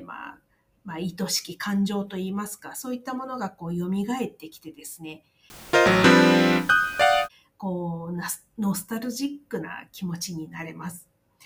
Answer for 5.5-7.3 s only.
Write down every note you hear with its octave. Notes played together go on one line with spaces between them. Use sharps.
F4 A#4 C5 D#5
A1 F#3
F3 G3 C4 D4 B4
D#6 F#6 G6
D5 F5 F#5